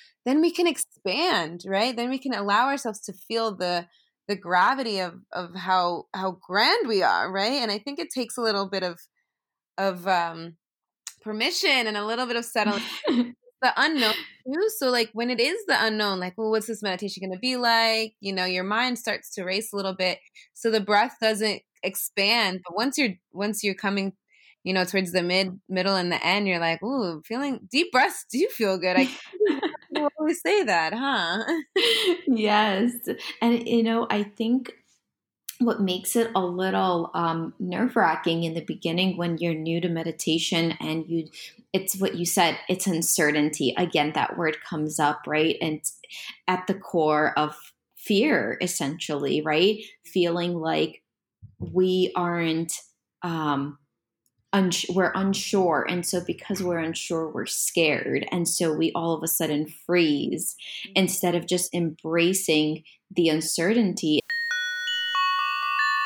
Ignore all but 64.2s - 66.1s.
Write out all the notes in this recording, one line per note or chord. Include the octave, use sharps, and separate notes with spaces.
A#6
F#6
F#7
C#6
D6
D6
A6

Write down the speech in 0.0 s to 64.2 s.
then we can expand, right? Then we can allow ourselves to feel the the gravity of of how how grand we are, right? And I think it takes a little bit of of um permission and a little bit of settling the unknown too. So like when it is the unknown, like, well, what's this meditation gonna be like? You know, your mind starts to race a little bit. So the breath doesn't expand. But once you're once you're coming you know, towards the mid, middle, and the end, you're like, ooh, feeling deep breaths do feel good. I always say that, huh? yes. And, you know, I think what makes it a little um, nerve wracking in the beginning when you're new to meditation and you, it's what you said, it's uncertainty. Again, that word comes up, right? And at the core of fear, essentially, right? Feeling like we aren't, um, uns- we're unsure. And so because we're unsure we're scared. And so we all of a sudden freeze mm-hmm. instead of just embracing the uncertainty.